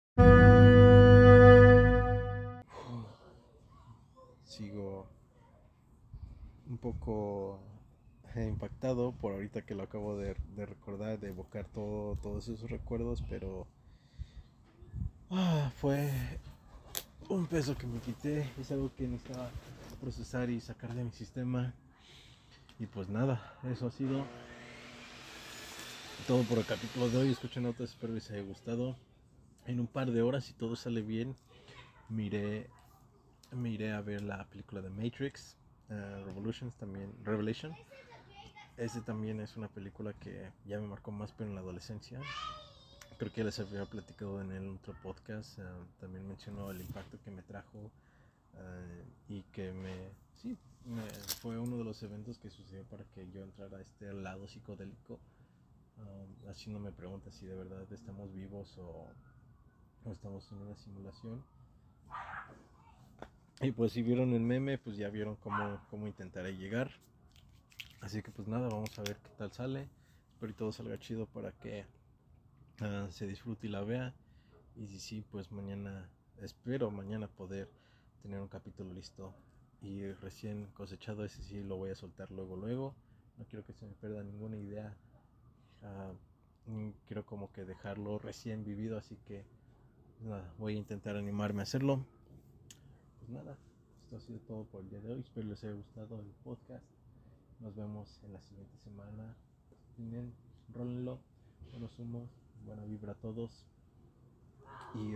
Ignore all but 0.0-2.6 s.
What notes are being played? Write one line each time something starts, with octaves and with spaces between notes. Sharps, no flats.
G#1 G2 E3 B3